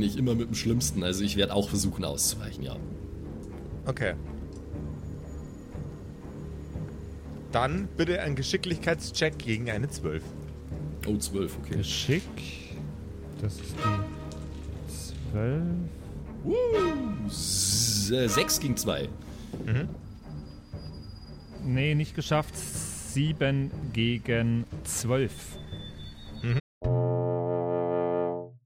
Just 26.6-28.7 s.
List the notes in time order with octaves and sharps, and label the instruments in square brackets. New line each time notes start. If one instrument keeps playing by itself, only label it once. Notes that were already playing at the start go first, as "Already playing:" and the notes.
[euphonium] F2 [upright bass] B2